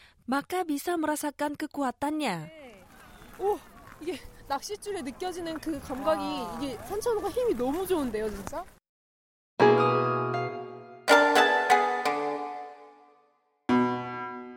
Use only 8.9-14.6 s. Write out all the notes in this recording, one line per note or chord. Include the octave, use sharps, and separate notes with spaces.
B2 A#3 E4 G#4
D#6 F6
F5
C3 D4 A#4 A5
B3 G#4 E5 A5
B3 G#4
D3
B2